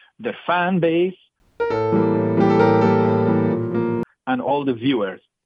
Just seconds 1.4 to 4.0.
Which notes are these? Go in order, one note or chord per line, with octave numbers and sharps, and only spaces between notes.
A#4
A2 A4
E3 G3 A#3
A2
E3 G3 A#3 G4
A4
A2 G4 A#4
E3 G3 A#3 A4
A2
E3 G3 A#3
A#2
F3 A#3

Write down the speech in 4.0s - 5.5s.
and all the viewers.